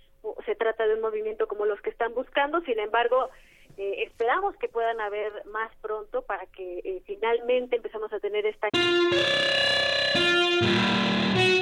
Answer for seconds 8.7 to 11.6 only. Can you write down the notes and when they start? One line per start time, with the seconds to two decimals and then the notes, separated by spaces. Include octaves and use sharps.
8.74 F4
9.12 C#5 D5
10.15 F4
10.62 A#2 G3
11.36 F#4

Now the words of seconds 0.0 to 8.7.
se trata de un movimiento como los que están buscando, sin embargo, eh, esperamos que puedan haber más pronto para que eh, finalmente empecemos a tener esta